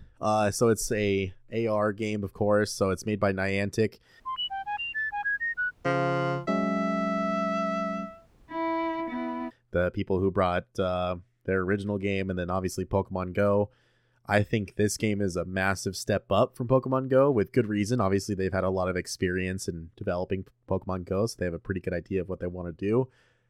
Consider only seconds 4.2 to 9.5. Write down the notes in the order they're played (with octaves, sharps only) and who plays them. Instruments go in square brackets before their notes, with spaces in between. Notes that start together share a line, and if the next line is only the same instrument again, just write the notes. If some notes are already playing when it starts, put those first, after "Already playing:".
[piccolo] C6
F#7
G5
G#5
F7
A6
G#5
G#6
A#6
F#6
[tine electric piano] C#3 [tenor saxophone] F3
[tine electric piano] F#3 G#3 C#4 [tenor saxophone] E5
[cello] E4
B3 E4